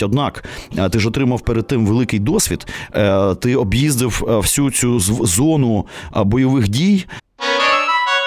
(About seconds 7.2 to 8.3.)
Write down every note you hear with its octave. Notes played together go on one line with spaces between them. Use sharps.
B3 C#4 A#4
D4 C#5 D#5
E6
B5
C#5 F#5